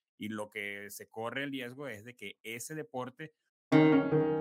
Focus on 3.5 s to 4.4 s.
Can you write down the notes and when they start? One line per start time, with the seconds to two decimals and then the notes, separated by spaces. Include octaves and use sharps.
3.72 D#3 C#4
3.92 C#4
4.12 D#3